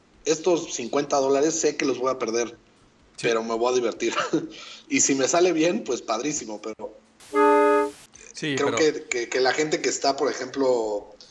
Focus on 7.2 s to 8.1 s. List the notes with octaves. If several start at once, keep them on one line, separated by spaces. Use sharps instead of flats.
D4 G#4